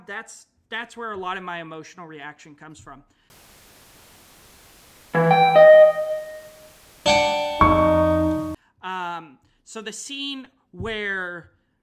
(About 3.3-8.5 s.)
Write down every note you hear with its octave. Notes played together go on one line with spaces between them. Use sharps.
E3
G5
D#5
D4 F#5 G5
F2 D#4 C#6